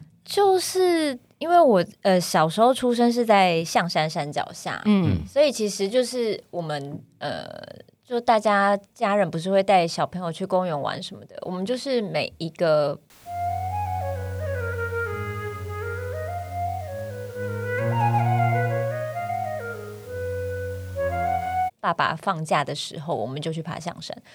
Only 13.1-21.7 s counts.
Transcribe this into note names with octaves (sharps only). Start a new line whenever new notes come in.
F#2 F5
F#5
G#5
F#5
C#5
B4
D#5
C#5
B4
A#4
B4
A#4
A#4
G#2 G#4
F#2 G#4
G#4
A#4
B4
D#5
F5
F#2 F5
F#5
D#5
G#2 C#5
B4
A#4
G#2 B4
A#4
B4
A#2 C#5
A#5
G#5
G#5
F5
F#5
F5
B4
C#5
D#5
G#2 F5
F#5
D#5
A#4
G#4
F#2 B4
F2 C#5
F5
F#5
F#5